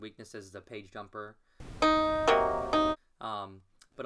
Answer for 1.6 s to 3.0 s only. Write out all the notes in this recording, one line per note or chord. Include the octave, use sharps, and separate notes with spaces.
D#4
C3 F#3 A#3
D#4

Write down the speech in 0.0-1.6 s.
weaknesses as a page jumper,